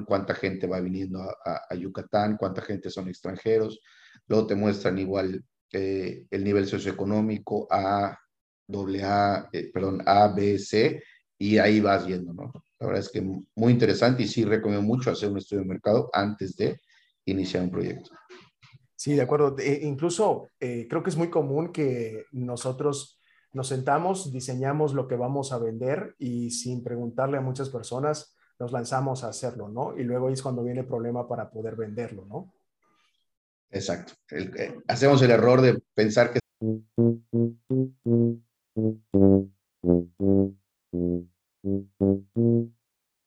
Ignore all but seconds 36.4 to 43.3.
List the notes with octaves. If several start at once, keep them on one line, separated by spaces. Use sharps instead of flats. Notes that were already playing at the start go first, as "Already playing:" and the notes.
A2
A#2
A#2
C3
A#2
A2
G2
F2
G2
F2
G2
G2
A#2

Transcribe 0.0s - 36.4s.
cuánta gente va viniendo a, Yucatán, cuánta gente son extranjeros, luego te muestran igual eh, el nivel socioeconómico A, A, eh, perdón, A, B, C, y ahí vas viendo, ¿no? La verdad es que muy interesante y sí recomiendo mucho hacer un estudio de mercado antes de iniciar un proyecto. Sí, de acuerdo. E incluso eh, creo que es muy común que nosotros nos sentamos, diseñamos lo que vamos a vender y sin preguntarle a muchas personas nos lanzamos a hacerlo, ¿no? Y luego es cuando viene el problema para poder venderlo, ¿no? Exacto. Eh, hacemos el error de pensar que